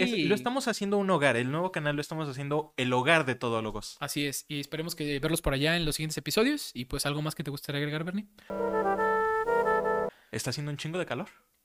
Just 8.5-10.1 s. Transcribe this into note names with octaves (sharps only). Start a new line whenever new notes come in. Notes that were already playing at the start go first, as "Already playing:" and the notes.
Already playing: A2 E3 G3
A#4
A4
G4
A4
E2 E3 G3 A#4
A4
A4